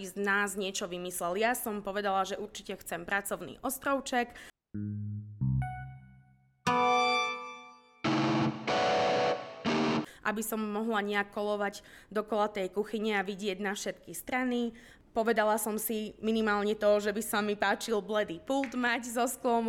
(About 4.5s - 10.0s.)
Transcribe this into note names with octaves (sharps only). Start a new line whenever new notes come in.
G#2
C2
F#5
B3 A4 D6
C#3 A3 D#4 E4
A4 B4 C#5 D5 E5 F#5
A3 A#3 D#4 G4